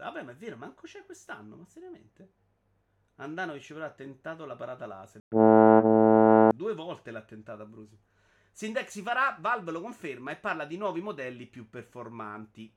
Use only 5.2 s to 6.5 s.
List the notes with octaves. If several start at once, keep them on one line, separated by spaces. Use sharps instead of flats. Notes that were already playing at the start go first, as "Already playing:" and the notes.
A2
A2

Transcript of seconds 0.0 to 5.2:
Vabbè, ma è vero, manco c'è quest'anno, ma seriamente? Andanovic però ha tentato la parata laser.